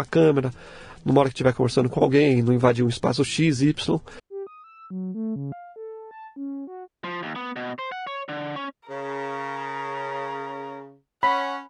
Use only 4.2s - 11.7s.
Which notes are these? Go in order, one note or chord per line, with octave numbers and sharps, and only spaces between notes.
G4
D#6
E6
F#3
A3
C#3
F5
A4
A5
C#4
F#4
F3
D#2
B3
B2
C5
F#5
C#5
D3
C#4
C#3 A#4
C#4 F#5 B5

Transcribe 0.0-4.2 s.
câmera, numa hora que estiver conversando com alguém, não invadir um espaço X, Y.